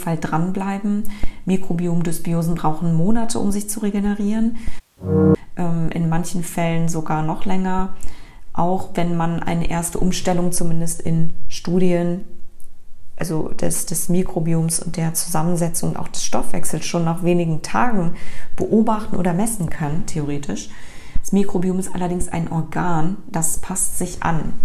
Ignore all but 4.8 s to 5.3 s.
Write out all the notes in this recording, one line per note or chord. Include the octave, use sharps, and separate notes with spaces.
F#2 D#3